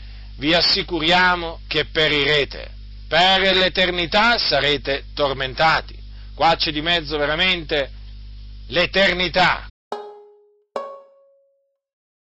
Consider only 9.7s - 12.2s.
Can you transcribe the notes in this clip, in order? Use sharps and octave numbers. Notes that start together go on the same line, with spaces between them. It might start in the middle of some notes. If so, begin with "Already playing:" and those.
G#4
C#5